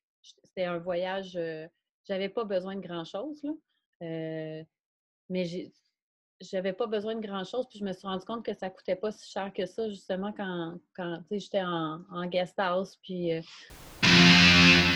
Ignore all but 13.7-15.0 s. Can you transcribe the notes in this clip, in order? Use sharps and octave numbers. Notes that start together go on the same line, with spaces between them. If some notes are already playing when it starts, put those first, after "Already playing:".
C2 F2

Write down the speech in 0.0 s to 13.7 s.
c'était un voyage, euh, j'avais pas besoin de grand-chose, là. Euh, mais j'avais pas besoin de grand-chose, puis je me suis rendu compte que ça coûtait pas si cher que ça, justement, quand, quand j'étais en, en, guest house, puis